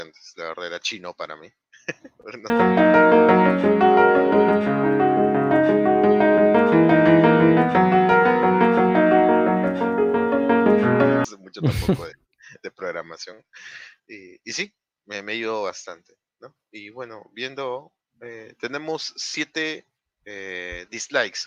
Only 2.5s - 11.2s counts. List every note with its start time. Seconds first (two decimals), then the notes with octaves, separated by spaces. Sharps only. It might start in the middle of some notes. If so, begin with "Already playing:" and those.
Already playing: A#3
2.60 F#3
2.77 D#4
2.94 A#4
3.12 A#3
3.29 F#3
3.45 C#4
3.64 G#3
3.81 F#4
3.97 A#4
4.15 C#4
4.32 G#3
4.48 G#3
4.66 C#3
4.83 D#4
5.00 F#4
5.17 G#3
5.34 C#3
5.51 D#4
5.69 G#3
5.85 F#4
6.03 G#3
6.20 D#4
6.37 G#3
6.54 A#3
6.72 E3
6.89 D#4
7.05 E3
7.24 A#3
7.40 E3
7.57 B3
7.75 F#3
7.92 F#4
8.09 A#4
8.25 B3
8.43 F#3
8.61 A#3
8.77 F#3
8.95 D#4
9.11 F#4
9.29 A#3
9.46 F#3
9.64 C#4
9.81 A#3
9.98 G#4
10.14 A#3
10.32 C#4
10.49 A#3
10.66 G#3
10.83 B2
11.00 C#4